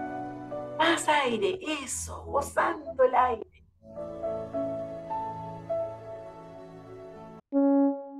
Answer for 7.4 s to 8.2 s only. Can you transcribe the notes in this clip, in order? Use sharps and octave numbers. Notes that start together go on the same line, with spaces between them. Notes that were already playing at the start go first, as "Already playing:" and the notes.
C#4